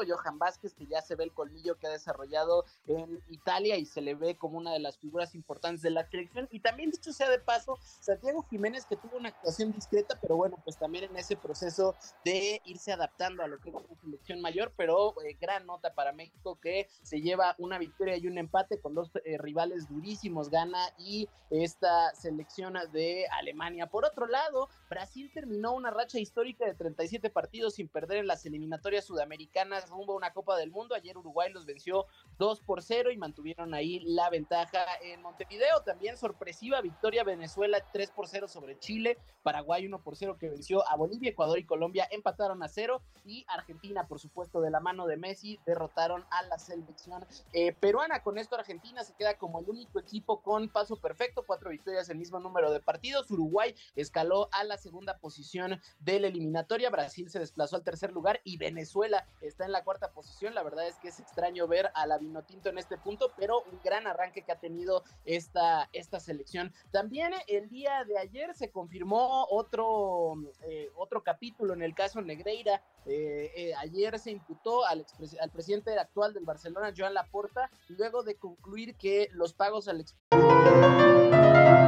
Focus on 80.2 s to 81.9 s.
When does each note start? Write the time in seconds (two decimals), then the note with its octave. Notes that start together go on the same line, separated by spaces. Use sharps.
80.32 C#3 E3 A#4
80.50 B4
80.66 C3 F3 C5
80.82 C#5
80.99 A#2 F3 D5
81.32 C#3 F3 E5
81.43 D#5
81.54 F5
81.65 C3 E3 E5